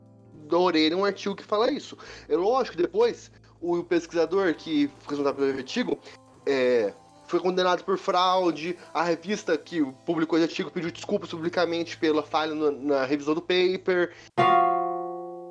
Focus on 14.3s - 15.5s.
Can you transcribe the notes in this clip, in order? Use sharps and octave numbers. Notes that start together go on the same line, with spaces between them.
F3 F#4 F5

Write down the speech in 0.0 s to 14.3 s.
da orelha um artigo que fala isso. É lógico depois o pesquisador que responsável pelo artigo é, foi condenado por fraude. A revista que publicou esse artigo pediu desculpas publicamente pela falha no- na revisão do paper.